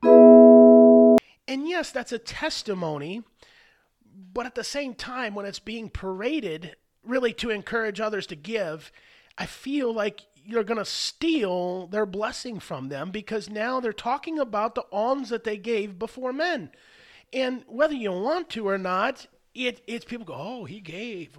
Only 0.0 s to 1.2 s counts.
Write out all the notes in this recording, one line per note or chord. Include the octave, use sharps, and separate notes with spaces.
B3 E4 G#4 B4 E5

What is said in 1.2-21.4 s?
And yes, that's a testimony, but at the same time, when it's being paraded, really to encourage others to give, I feel like you're going to steal their blessing from them because now they're talking about the alms that they gave before men. And whether you want to or not, it, it's people go, oh, he gave.